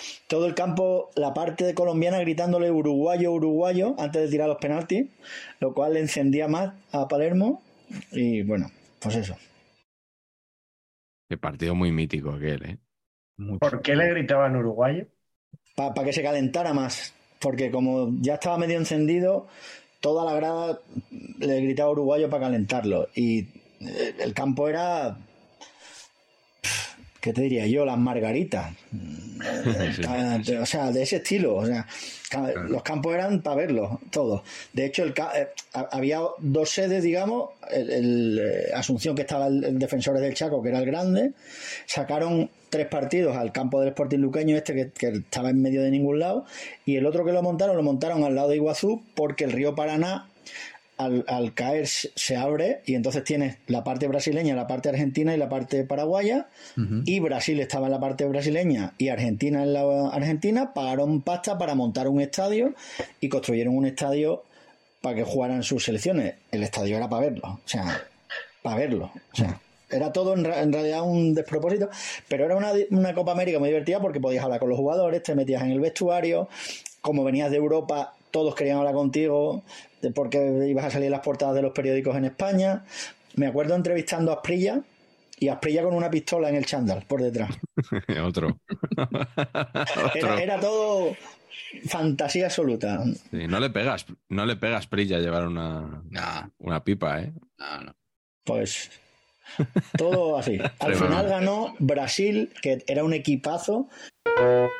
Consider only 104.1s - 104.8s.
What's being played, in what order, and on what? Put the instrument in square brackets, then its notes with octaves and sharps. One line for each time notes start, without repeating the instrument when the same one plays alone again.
[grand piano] A#4
[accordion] B2 [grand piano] B4